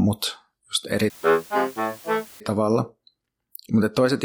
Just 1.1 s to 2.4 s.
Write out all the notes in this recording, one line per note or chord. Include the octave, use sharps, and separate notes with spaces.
E2
C3 F3 G#3
A2
E3 A3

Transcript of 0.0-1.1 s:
mut just eri